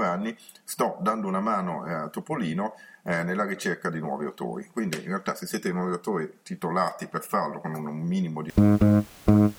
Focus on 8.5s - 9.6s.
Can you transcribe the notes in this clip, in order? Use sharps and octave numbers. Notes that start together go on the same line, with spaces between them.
G#2
G#2
G#2